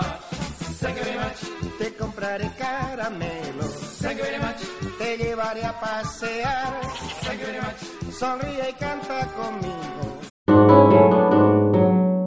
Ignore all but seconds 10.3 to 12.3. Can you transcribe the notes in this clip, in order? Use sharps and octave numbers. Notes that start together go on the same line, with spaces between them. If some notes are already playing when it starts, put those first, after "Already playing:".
G#2 D4 F#4
C#4 E4
F#3 A3 C#4
B3 D4
G#2 D4 F#4
F#3